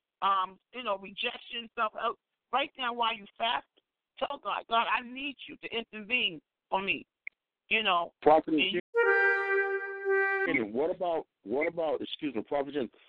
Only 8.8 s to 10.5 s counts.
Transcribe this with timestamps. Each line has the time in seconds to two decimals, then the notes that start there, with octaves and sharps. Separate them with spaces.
8.95 A#4
9.05 G4
10.04 G4